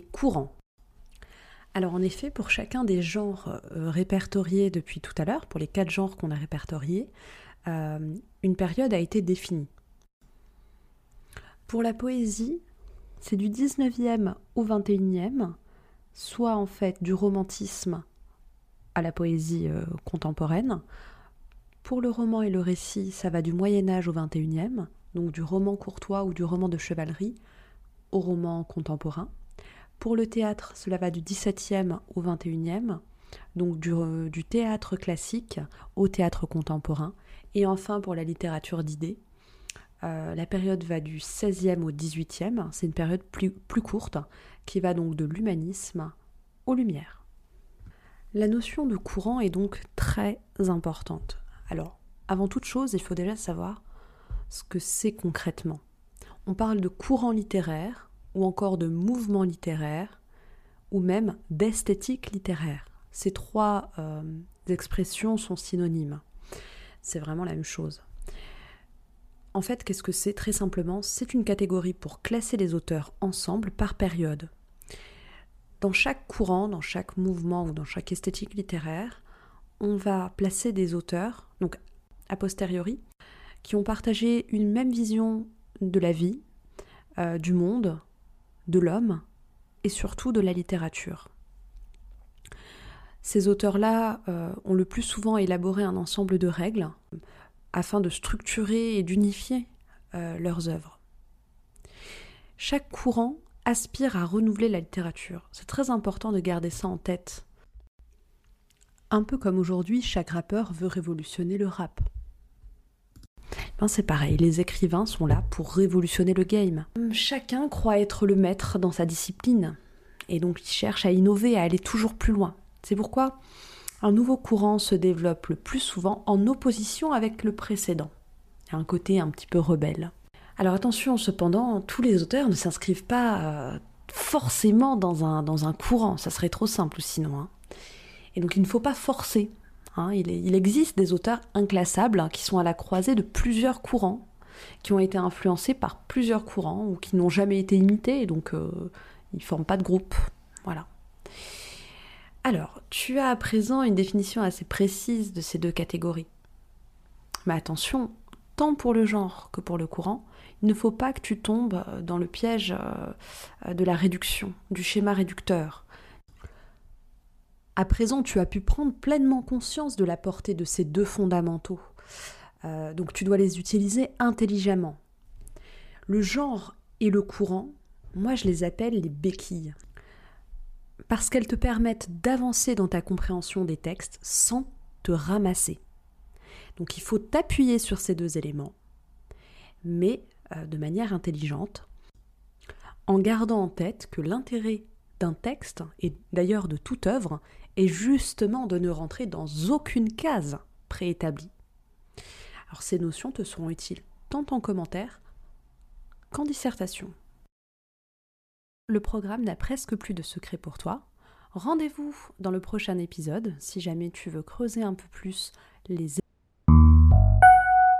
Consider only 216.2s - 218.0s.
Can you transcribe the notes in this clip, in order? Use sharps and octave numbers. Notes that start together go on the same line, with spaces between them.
D#2
G1
F#5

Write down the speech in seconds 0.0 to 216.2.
courants. Alors en effet, pour chacun des genres euh, répertoriés depuis tout à l'heure, pour les quatre genres qu'on a répertoriés, euh, une période a été définie. Pour la poésie, c'est du 19e au 21e, soit en fait du romantisme à la poésie euh, contemporaine. Pour le roman et le récit, ça va du Moyen Âge au XXIe, donc du roman courtois ou du roman de chevalerie au roman contemporain. Pour le théâtre, cela va du XVIIe au XXIe, donc euh, du, théâtre classique au théâtre contemporain. Et enfin, pour la littérature d'idées, euh, la période va du XVIe au XVIIIe, c'est une période plus, plus courte, qui va donc de l'humanisme aux Lumières. La notion de courant est donc très importante. Alors, avant toute chose, il faut déjà savoir ce que c'est concrètement. On parle de courant littéraire, ou encore de mouvement littéraire, ou même d'esthétique littéraire. Ces trois euh, expressions sont synonymes. C'est vraiment la même chose. En fait, qu'est-ce que c'est Très simplement, c'est une catégorie pour classer les auteurs ensemble par période. Dans chaque courant, dans chaque mouvement ou dans chaque esthétique littéraire, on va placer des auteurs, donc a posteriori, qui ont partagé une même vision de la vie, euh, du monde, de l'homme et surtout de la littérature. Ces auteurs-là euh, ont le plus souvent élaboré un ensemble de règles afin de structurer et d'unifier euh, leurs œuvres. Chaque courant aspire à renouveler la littérature. C'est très important de garder ça en tête. Un peu comme aujourd'hui, chaque rappeur veut révolutionner le rap. Ben c'est pareil, les écrivains sont là pour révolutionner le game. Chacun croit être le maître dans sa discipline, et donc il cherche à innover, à aller toujours plus loin. C'est pourquoi un nouveau courant se développe le plus souvent en opposition avec le précédent. Il y a un côté un petit peu rebelle. Alors attention, cependant, tous les auteurs ne s'inscrivent pas euh, forcément dans un, courant, ça serait trop simple sinon. Hein. Et donc il ne faut pas forcer. Hein. Il, existe des auteurs inclassables hein, qui sont à la croisée de plusieurs courants, qui ont été influencés par plusieurs courants ou qui n'ont jamais été imités, donc euh, ils ne forment pas de groupe. Voilà. Alors, tu as à présent une définition assez précise de ces deux catégories. Mais attention, tant pour le genre que pour le courant, il ne faut pas que tu tombes dans le piège euh, de la réduction, du schéma réducteur. À présent, tu as pu prendre pleinement conscience de la portée de ces deux fondamentaux. Euh, donc tu dois les utiliser intelligemment. Le genre et le courant, moi je les appelle les béquilles. Parce qu'elles te permettent d'avancer dans ta compréhension des textes sans te ramasser. Donc il faut t'appuyer sur ces deux éléments, mais euh, de manière intelligente, en gardant en tête que l'intérêt d'un texte, et d'ailleurs de toute œuvre, est justement de ne rentrer dans aucune case préétablie. Alors ces notions te seront utiles tant en commentaire qu'en dissertation. Le programme n'a presque plus de secret pour toi. Rendez-vous dans le prochain épisode si jamais tu veux creuser un peu plus les